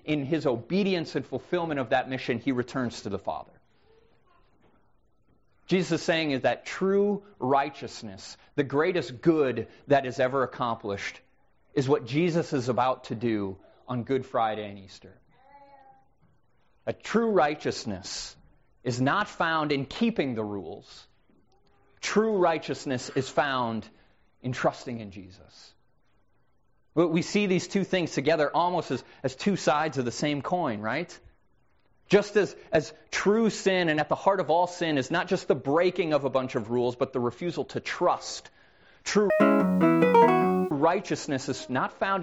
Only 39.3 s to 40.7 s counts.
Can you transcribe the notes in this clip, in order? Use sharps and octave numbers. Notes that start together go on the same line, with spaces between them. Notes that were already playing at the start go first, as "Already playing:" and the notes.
Already playing: D#5
G#3 C#4 E4
F#2
E3 B3 E4
F#2 B4
A#4
E3 B3 E4
F#4
F#2